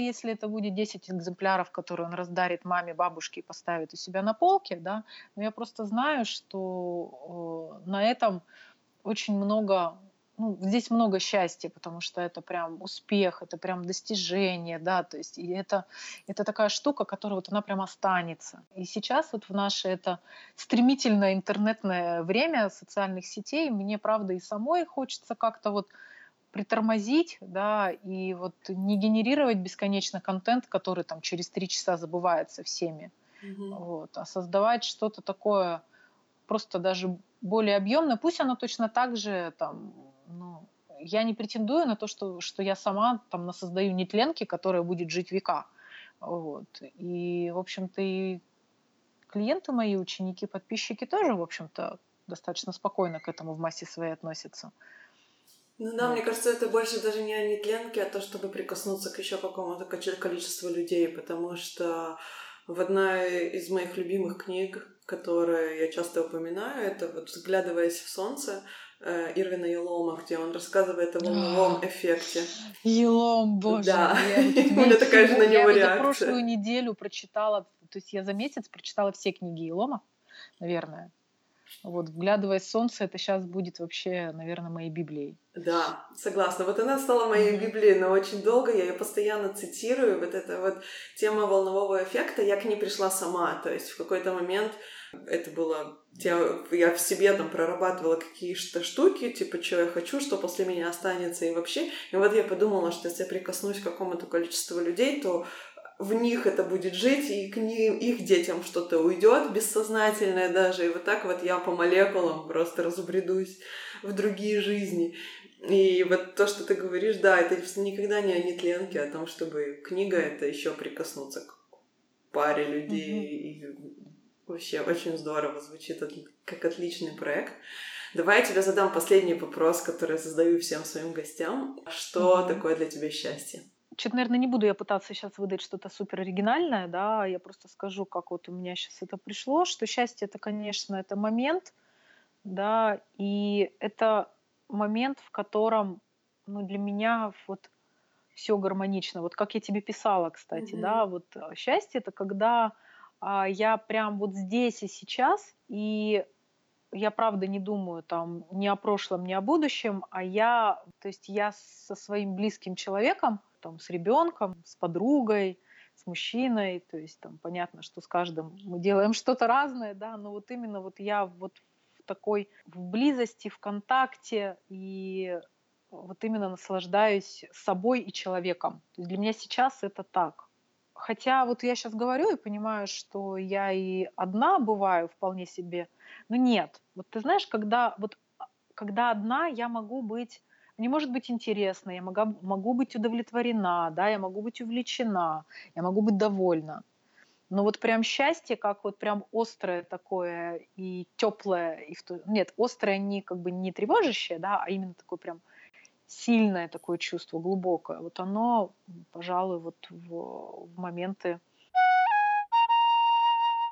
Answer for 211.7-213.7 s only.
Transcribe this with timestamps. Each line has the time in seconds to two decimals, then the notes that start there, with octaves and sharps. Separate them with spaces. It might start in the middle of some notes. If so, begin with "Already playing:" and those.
211.75 F#5
212.07 A#5
212.11 G#5
212.52 A#5
212.69 A#5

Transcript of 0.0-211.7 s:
если это будет 10 экземпляров, которые он раздарит маме, бабушке и поставит у себя на полке, да, но я просто знаю, что э, на этом очень много ну, здесь много счастья, потому что это прям успех, это прям достижение, да, то есть и это, это такая штука, которая вот она прям останется. И сейчас вот в наше это стремительное интернетное время социальных сетей мне, правда, и самой хочется как-то вот притормозить, да, и вот не генерировать бесконечно контент, который там через три часа забывается всеми, mm-hmm. вот, а создавать что-то такое просто даже более объемное, пусть оно точно так же там ну, я не претендую на то, что, что я сама там создаю нетленки, которая будет жить века. Вот. И, в общем-то, и клиенты мои, ученики, подписчики тоже, в общем-то, достаточно спокойно к этому в массе своей относятся. Ну да, вот. мне кажется, это больше даже не о нетленке, а то, чтобы прикоснуться к еще какому-то количеству людей, потому что в одной из моих любимых книг, которую я часто упоминаю, это вот «Взглядываясь в солнце», Э, Ирвина Елома, где он рассказывает о волновом а, эффекте. Елом, боже. Да, у меня такая же на него реакция. Я прошлую неделю прочитала, то есть я за месяц прочитала все книги Елома, наверное. Вот, вглядываясь в солнце, это сейчас будет вообще, наверное, моей Библией. Да, согласна. Вот она стала моей Библией, но очень долго я ее постоянно цитирую. Вот эта вот тема волнового эффекта, я к ней пришла сама. То есть в какой-то момент это было... Я в себе там прорабатывала какие-то штуки, типа, что я хочу, что после меня останется и вообще. И вот я подумала, что если я прикоснусь к какому-то количеству людей, то в них это будет жить, и к ним, их детям что-то уйдет бессознательное даже. И вот так вот я по молекулам просто разубредусь в другие жизни. И вот то, что ты говоришь, да, это никогда не о нетленке, а о том, чтобы книга это еще прикоснуться к паре людей. Mm-hmm. И вообще очень здорово звучит, как отличный проект. Давай я тебе задам последний вопрос, который я задаю всем своим гостям. Что mm-hmm. такое для тебя счастье? Что-то, наверное, не буду я пытаться сейчас выдать что-то супер оригинальное, да, я просто скажу, как вот у меня сейчас это пришло, что счастье это, конечно, это момент, да, и это момент, в котором, ну, для меня вот все гармонично. Вот как я тебе писала, кстати, mm-hmm. да, вот а, счастье это когда а, я прям вот здесь и сейчас, и я правда не думаю там ни о прошлом, ни о будущем, а я, то есть я со своим близким человеком, там, с ребенком, с подругой, с мужчиной, то есть там понятно, что с каждым мы делаем что-то разное, да, но вот именно вот я вот в такой в близости, в контакте и вот именно наслаждаюсь собой и человеком. То есть для меня сейчас это так. Хотя вот я сейчас говорю и понимаю, что я и одна бываю вполне себе, но нет. Вот ты знаешь, когда вот когда одна, я могу быть мне может быть интересно, я могу, могу быть удовлетворена, да, я могу быть увлечена, я могу быть довольна. Но вот прям счастье, как вот прям острое такое и теплое, и в то... нет, острое не как бы не тревожащее, да, а именно такое прям сильное такое чувство, глубокое. Вот оно, пожалуй, вот в, в моменты